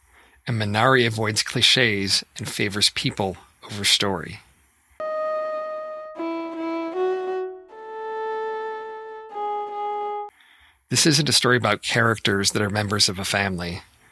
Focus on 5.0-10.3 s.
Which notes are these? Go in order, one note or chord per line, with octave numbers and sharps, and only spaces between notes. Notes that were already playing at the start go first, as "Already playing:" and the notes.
Already playing: D#5
E4
E4
F#4
A4
G#4
G#4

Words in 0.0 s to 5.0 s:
And Minari avoids cliches and favors people over story.